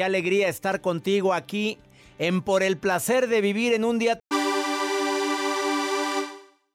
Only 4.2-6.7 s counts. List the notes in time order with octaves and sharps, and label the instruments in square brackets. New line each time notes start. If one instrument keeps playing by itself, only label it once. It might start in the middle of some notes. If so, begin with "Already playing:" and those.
[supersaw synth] D4 G4 B5 D6